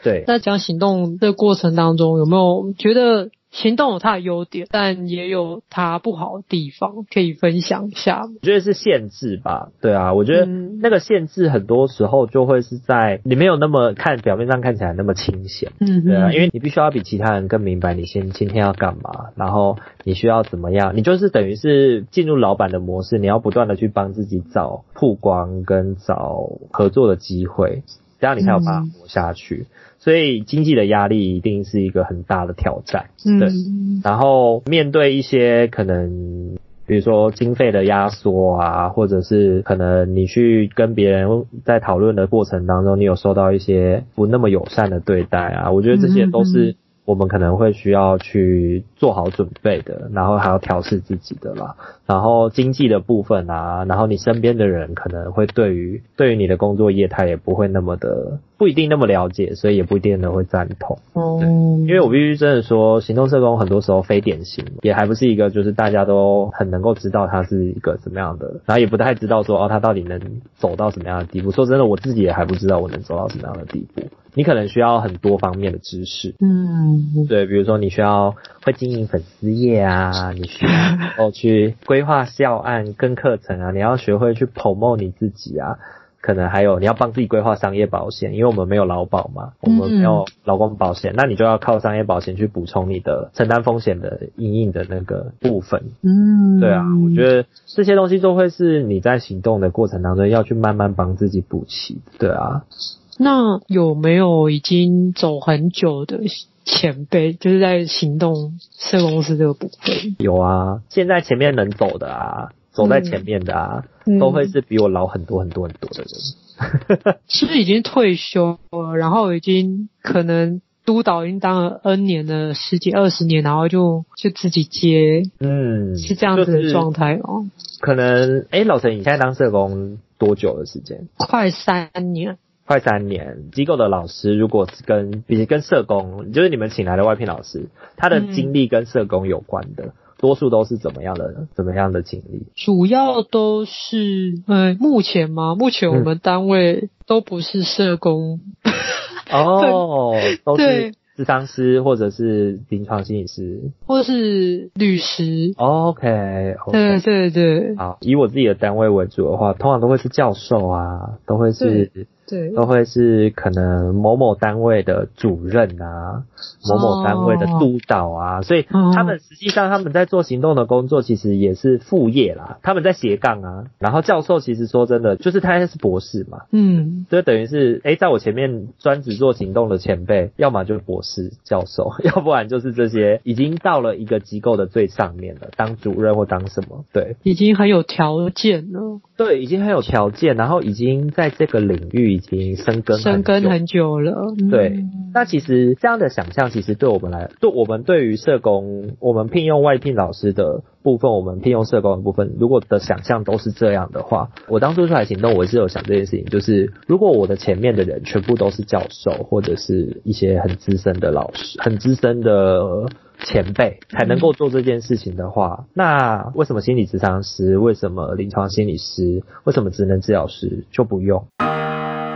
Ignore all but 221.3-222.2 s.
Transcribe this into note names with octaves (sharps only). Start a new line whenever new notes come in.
D#2 D#3 A#3 D#6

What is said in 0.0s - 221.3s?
对，那讲行动的过程当中，有没有觉得？行动有它的优点，但也有它不好的地方，可以分享一下。我觉得是限制吧，对啊，我觉得那个限制很多时候就会是在你没有那么看表面上看起来那么清闲，嗯，对啊，因为你必须要比其他人更明白你先今天要干嘛，然后你需要怎么样，你就是等于是进入老板的模式，你要不断的去帮自己找曝光跟找合作的机会，这样你才有办法活下去。嗯所以经济的压力一定是一个很大的挑战，对。嗯、然后面对一些可能，比如说经费的压缩啊，或者是可能你去跟别人在讨论的过程当中，你有受到一些不那么友善的对待啊，我觉得这些都是。我们可能会需要去做好准备的，然后还要调试自己的啦。然后经济的部分啊，然后你身边的人可能会对于对于你的工作业态也不会那么的不一定那么了解，所以也不一定能会赞同。哦，因为我必须真的说，行动社工很多时候非典型，也还不是一个就是大家都很能够知道他是一个什么样的，然后也不太知道说哦他到底能走到什么样的地步。说真的，我自己也还不知道我能走到什么样的地步。你可能需要很多方面的知识，嗯，对，比如说你需要会经营粉丝页啊，你需 要去规划教案跟课程啊，你要学会去 promote 你自己啊。可能还有你要帮自己规划商业保险，因为我们没有劳保嘛，我们没有劳工保险，嗯、那你就要靠商业保险去补充你的承担风险的应应的那个部分。嗯，对啊，我觉得这些东西都会是你在行动的过程当中要去慢慢帮自己补齐。对啊，那有没有已经走很久的前辈，就是在行动社公司这个部分？有啊，现在前面能走的啊。走在前面的啊，嗯、都会是比我老很多很多很多的人。是不是已经退休了？然后已经可能督导已经当了 N 年的十几二十年，然后就就自己接，嗯，是这样子的状态哦。可能哎、欸，老陈，你现在当社工多久的时间？快三年。快三年。机构的老师如果是跟比如跟社工，就是你们请来的外聘老师，他的经历跟社工有关的。嗯多数都是怎么样的？怎么样的经历？主要都是，呃，目前吗？目前我们单位都不是社工。嗯、哦， 都是智商师或者是临床心理师，或者是律师。OK，, okay 对对对。好，以我自己的单位为主的话，通常都会是教授啊，都会是。对，都会是可能某某单位的主任啊，某某单位的督导啊，哦、所以他们实际上他们在做行动的工作，其实也是副业啦。他们在斜杠啊，然后教授其实说真的，就是他是博士嘛，嗯，就等于是哎，在我前面专职做行动的前辈，要么就是博士教授， 要不然就是这些已经到了一个机构的最上面了，当主任或当什么，对，已经很有条件了，对，已经很有条件，然后已经在这个领域。已经生根生根很久了，对。嗯、那其实这样的想象，其实对我们来，对我们对于社工，我们聘用外聘老师的部分，我们聘用社工的部分，如果的想象都是这样的话，我当初出来行动，我是有想这件事情，就是如果我的前面的人全部都是教授，或者是一些很资深的老师，很资深的。前辈才能够做这件事情的话，嗯、那为什么心理咨商师、为什么临床心理师、为什么职能治疗师就不用？